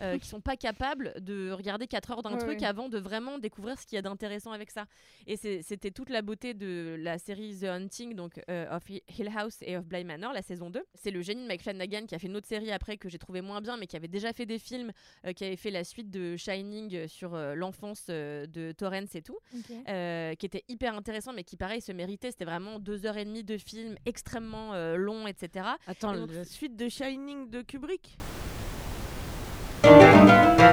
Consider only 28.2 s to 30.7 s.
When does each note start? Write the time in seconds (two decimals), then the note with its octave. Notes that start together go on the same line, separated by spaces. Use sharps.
29.84 E2 D#3 D4
30.00 E3 C4 G4
30.11 G2 A3 D#4
30.27 B3 F4
30.43 E4
30.58 E3 F3